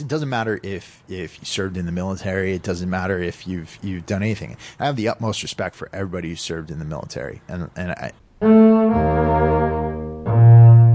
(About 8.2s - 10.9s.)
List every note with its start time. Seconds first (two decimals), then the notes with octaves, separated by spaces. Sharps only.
8.42 A3
8.92 D#2 A#3
10.25 A#2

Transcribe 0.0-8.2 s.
It doesn't matter if if you served in the military. It doesn't matter if you've you've done anything. I have the utmost respect for everybody who served in the military, and and I,